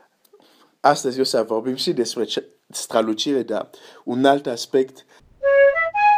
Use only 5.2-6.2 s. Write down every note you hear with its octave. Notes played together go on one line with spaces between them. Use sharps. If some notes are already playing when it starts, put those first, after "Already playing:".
C#5
E5
G#5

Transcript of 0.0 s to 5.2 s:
Astăzi o să vorbim și despre strălucire, dar un alt aspect.